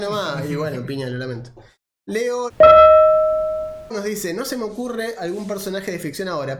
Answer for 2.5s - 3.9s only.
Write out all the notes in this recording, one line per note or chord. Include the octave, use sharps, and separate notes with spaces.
D#5 E6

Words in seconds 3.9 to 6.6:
nos dice, no se me ocurre algún personaje de ficción ahora,